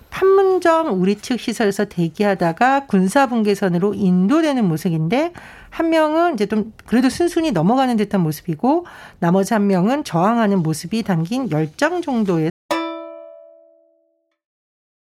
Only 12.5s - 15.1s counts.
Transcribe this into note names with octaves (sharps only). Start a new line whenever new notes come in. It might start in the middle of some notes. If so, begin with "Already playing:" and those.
E4 D5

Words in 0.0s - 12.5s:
판문점 우리 측 시설에서 대기하다가 군사 분계선으로 인도되는 모습인데 한 명은 이제 좀 그래도 순순히 넘어가는 듯한 모습이고 나머지 한 명은 저항하는 모습이 담긴 10장 정도의